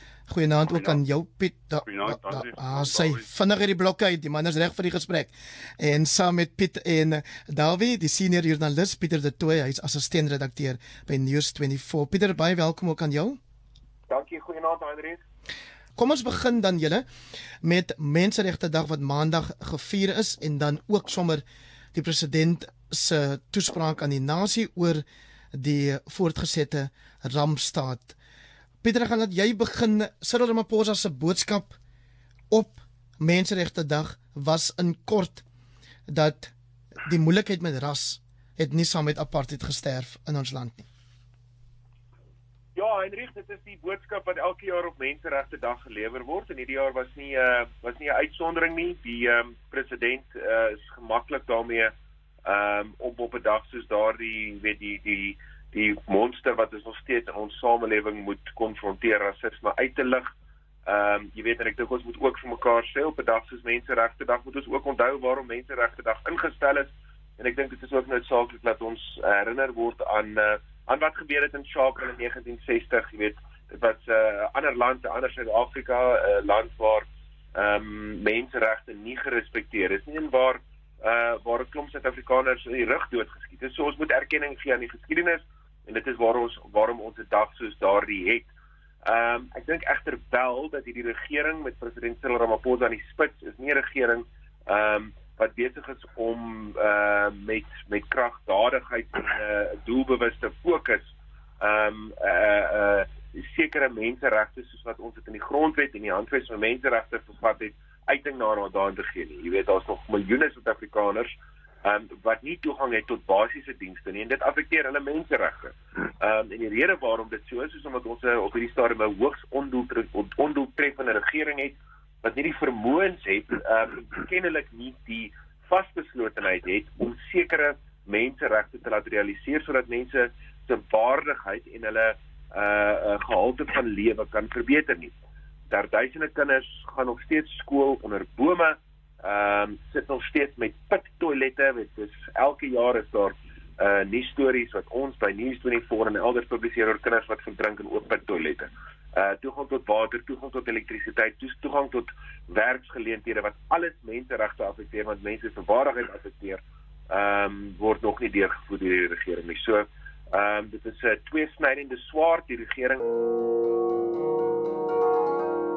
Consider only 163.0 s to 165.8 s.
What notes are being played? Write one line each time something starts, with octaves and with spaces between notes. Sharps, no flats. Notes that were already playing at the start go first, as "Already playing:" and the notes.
Already playing: A#2 G#4 B4
F#3
A#2
F#3
G#2
D#3 F#3
G#2
D#3 F#3
G#2 F#4 A#4
F4 G#4
D#3 F#3 F4 G#4
C#4
G#2 D#4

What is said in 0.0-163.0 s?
Goeienaand ook aan jou Piet. Ah, sy vinniger die blokke uit. Die man is reg vir die gesprek. En saam met Piet en Dawie, die senior joernalis Pieter de Tooy, hy's assistent-redakteur by News24. Pieter, baie welkom ook aan jou. Dankie, goeienaand Hendrik. Kom ons begin dan julle met Menseregte Dag wat Maandag gevier is en dan ook sommer die president se toespraak aan die nasie oor die voortgesette rampstaat. Pieter, gaan laat jy begin. Cyril Ramaphosa se boodskap op Menseregte Dag was in kort dat die moeilikheid met ras het nie saam met apartheid gesterf in ons land nie. Ja, Heinrich, dit is die boodskap wat elke jaar op Menseregte Dag gelewer word en hierdie jaar was nie 'n uh, eh, was nie 'n uitsondering nie. Die um, president uh, is gemaklik daarmee um, op op 'n dag soos daardie weet die die die monster wat ons nog steeds in ons samelewing moet konfronteer rasisme uit te lig. Um, jy weet en ek dink ons moet ook vir mekaar sê op 'n dag soos Menseregte Dag moet ons ook onthou waarom Menseregte Dag ingestel is en ek dink dit is ook noodsaaklik dat ons herinner word aan uh, aan wat gebeur het in Sharpeville in 1960, jy weet, dit was 'n uh, ander land, 'n ander Suid-Afrika, 'n uh, land waar ehm um, menseregte nie gerespekteer is nie en waar uh waar 'n klomp Suid-Afrikaners in die rug doodgeskiet is. So ons moet erkenning gee aan die geskiedenis en dit is waar ons waarom ons 'n dag soos daardie het. Ehm um, ek dink egter wel dat hierdie regering met president Cyril Ramaphosa aan die spits is nie 'n regering ehm um, wat besig is om uh met met kragdadigheid en uh, doelbewuste fokus um uh uh sekere menseregte soos wat ons dit in die grondwet en die handves van menseregte vervat het uiting na daarin te gee nie. Jy weet daar's nog miljoene Suid-Afrikaners um wat nie toegang het tot basiese dienste nie en dit affekteer hulle menseregte. Um en die rede waarom dit so is is omdat ons op hierdie stadium 'n hoogs ondoeltreffende regering het wat nie die vermoëns het ehm um, kennelik nie die vasbeslotenheid het om sekere menseregte te laat realiseer sodat mense se waardigheid en hulle uh gehalte van lewe kan verbeter nie. Daar duisende kinders gaan nog steeds skool onder bome. Ehm um, sit nog steeds met pit toilette. Dit is elke jaar is daar uh nuus stories wat ons by News24 en elders publiseer oor kinders wat verdrink in oop pit toilette uh toegang tot water, toegang tot elektrisiteit, toegang tot werksgeleenthede wat alles menseregte affekteer want mense se waardigheid affekteer, ehm um, word nog nie deurgevoer deur die regering nie. So ehm um, dit is 'n tweesnydende swaard. Die regering